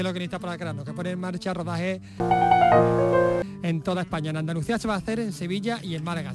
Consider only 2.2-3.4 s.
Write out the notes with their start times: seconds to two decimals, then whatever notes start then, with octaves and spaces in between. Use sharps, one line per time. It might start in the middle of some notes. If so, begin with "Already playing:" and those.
Already playing: A#2 F3 F#5
2.31 F#5
2.41 G5
2.51 F#5
2.61 F5
2.72 A#2 D#5
2.76 F3
2.98 C#5
3.13 C5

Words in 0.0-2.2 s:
y los guionistas para crearnos, que pone en marcha rodaje